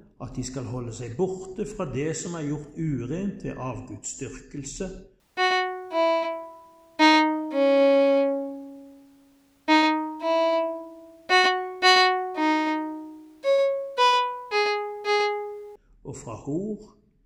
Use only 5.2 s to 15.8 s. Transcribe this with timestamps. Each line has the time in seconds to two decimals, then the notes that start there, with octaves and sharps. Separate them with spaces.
5.38 F#4
5.92 E4
6.99 D#4
7.53 C#4
9.68 D#4
10.22 E4
11.29 F#4
11.83 F#4
12.37 D#4
13.44 C#5
13.98 B4
14.52 G#4
15.06 G#4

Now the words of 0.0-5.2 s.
at de skal holde seg borte fra det som er gjort urent ved avgudsdyrkelse,